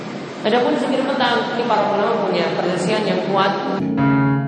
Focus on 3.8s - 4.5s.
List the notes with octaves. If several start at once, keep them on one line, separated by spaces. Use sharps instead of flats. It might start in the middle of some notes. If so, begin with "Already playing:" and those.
Already playing: D#3 F#3 A3 C#4
C#3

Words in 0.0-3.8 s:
Adapun zikir petang ini para ulama punya perselisihan yang kuat